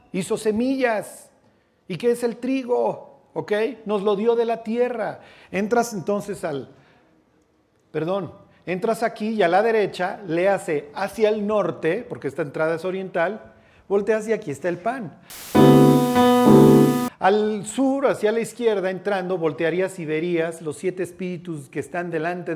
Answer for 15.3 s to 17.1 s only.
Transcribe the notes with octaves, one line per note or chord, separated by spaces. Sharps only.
D3 A3 B3 C4 E4 G4
B3
D3 A3 C4 E4 G4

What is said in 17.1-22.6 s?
Al sur, hacia la izquierda, entrando, voltearías y verías los siete espíritus que están delante